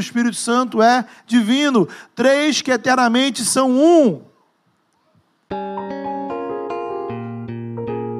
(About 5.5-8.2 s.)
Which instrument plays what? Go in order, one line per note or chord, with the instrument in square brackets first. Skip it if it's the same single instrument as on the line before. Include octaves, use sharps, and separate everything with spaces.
[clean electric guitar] G3 [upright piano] G#5
[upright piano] A#5
[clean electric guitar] C#4
[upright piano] G#5
[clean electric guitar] F4 [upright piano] A#4
[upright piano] G#4
[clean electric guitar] F4 [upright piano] A#4
[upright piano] G4
[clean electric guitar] A#2
A#2
[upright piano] A#4
[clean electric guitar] A#2 [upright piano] G#4